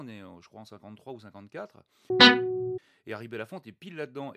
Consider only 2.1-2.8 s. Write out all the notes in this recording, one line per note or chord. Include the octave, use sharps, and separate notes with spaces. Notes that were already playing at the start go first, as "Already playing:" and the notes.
Already playing: F#4
B3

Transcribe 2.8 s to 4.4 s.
Et Harry Belafonte est pile là-dedans.